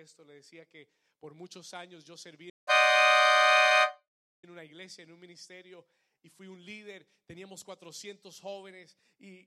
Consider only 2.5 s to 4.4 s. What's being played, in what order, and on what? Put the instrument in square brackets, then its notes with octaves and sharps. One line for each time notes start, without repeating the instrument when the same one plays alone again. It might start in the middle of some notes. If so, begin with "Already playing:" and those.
[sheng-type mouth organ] D5 D#5 F#5 C6 D#6 G6